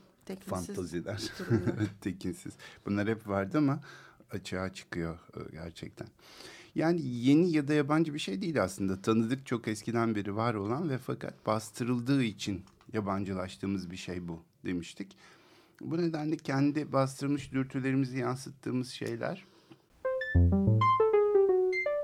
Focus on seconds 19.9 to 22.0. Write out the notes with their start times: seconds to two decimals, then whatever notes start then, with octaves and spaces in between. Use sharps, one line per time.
20.05 C5
20.21 A6
20.35 F2
20.52 G3
20.67 A2
20.81 C6
21.00 A4
21.13 G#4
21.35 G4
21.49 F#4
21.73 C7
21.86 D5